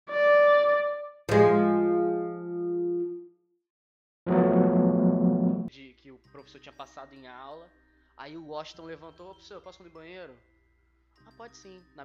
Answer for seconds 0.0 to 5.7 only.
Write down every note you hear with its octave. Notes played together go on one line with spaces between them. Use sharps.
D5
F3 G#3
F3 F#3 A3 B3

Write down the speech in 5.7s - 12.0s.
de, que o professor tinha passado em aula. Aí o Washington levantou, ô professor, posso ir no banheiro? Ah, pode sim. Na